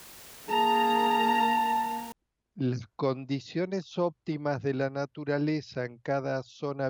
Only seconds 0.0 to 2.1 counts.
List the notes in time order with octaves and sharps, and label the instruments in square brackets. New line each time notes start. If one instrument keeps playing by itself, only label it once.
[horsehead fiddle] A#3 [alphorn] G#4 [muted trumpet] A5 [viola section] A#5